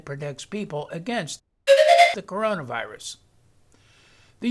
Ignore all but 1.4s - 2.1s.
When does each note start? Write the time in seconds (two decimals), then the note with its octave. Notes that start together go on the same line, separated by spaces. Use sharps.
1.68 C#5
1.77 D#5
1.88 F5
1.98 F5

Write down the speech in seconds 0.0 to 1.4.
protects people against